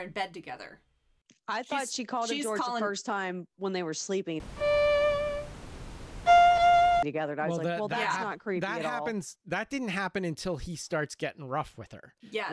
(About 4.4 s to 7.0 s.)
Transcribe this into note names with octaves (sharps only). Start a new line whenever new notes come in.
D5
F5
F5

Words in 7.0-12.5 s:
together. And I was like, that- well, that that's hap- not creepy That at all. happens. That didn't happen until he starts getting rough with her. Yes.